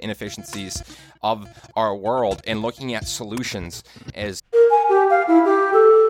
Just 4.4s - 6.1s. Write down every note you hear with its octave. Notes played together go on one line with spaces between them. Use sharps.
A#4
G#5
G4
F5
E4
G4
A4